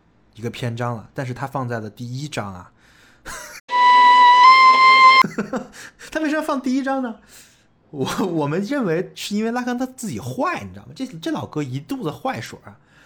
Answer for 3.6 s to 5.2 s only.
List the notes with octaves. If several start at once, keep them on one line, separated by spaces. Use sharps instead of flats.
B5
C6
C6